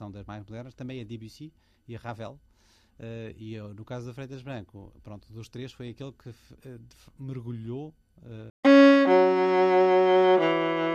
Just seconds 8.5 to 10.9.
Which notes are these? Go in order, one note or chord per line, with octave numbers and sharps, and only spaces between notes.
C#4
F#3
E3